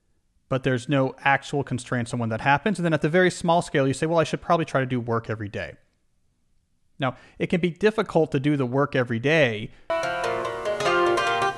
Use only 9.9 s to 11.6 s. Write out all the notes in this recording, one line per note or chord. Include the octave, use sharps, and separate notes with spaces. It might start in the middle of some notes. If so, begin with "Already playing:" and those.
Already playing: E4 F#4
F3
A#2
A#2
G#3
G#4
F3 F4 G4
A#2
F4 G4
A#2
G4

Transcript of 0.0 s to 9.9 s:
but there's no actual constraints on when that happens. And then at the very small scale, you say, well, I should probably try to do work every day. Now, it can be difficult to do the work every day